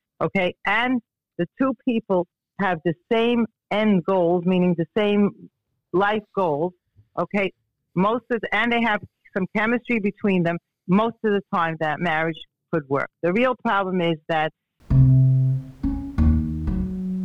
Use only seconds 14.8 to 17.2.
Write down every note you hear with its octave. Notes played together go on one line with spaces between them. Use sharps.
C3
C#4
D#2
F#3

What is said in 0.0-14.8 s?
okay, and the two people have the same end goals, meaning the same life goals, okay, most of the, and they have some chemistry between them. Most of the time, that marriage could work. The real problem is that